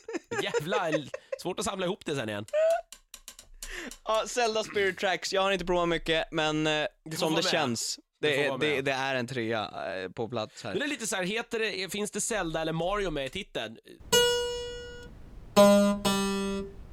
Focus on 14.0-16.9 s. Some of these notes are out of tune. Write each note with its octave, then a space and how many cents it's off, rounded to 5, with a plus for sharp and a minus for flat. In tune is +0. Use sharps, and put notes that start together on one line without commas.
B4 -40
G#3 -45
G3 +5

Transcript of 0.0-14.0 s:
Jävla svårt att samla ihop det sen igen. Ja, Zelda Spirit Tracks, jag har inte provat mycket, men eh, som vara det med. känns, Det får det, är, vara det, med. det är en trea eh, på plats här. Men det är lite så här, heter det, finns det Zelda eller Mario med i titeln,